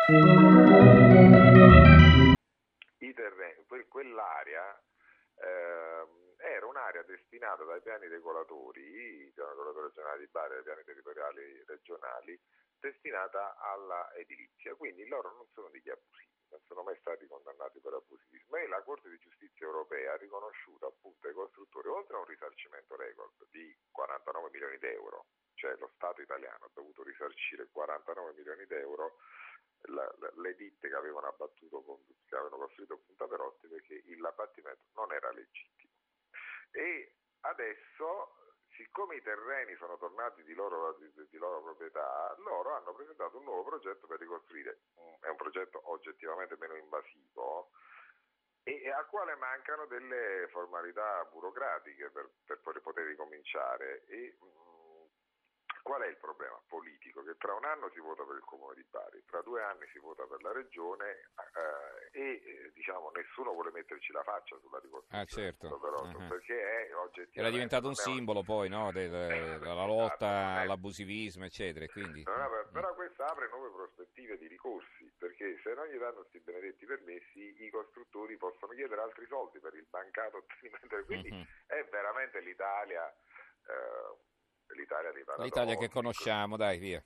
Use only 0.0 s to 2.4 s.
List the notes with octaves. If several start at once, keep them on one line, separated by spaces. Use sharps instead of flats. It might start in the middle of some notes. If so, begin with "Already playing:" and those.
Already playing: E5
D#3
F#3
D#4
B3
G3 E5
B2 D#5
B2 E5
F#3 F#5
B2
E5
B2
F#3 D#5
D#2 E5
D#2 G5
E2 B5
C3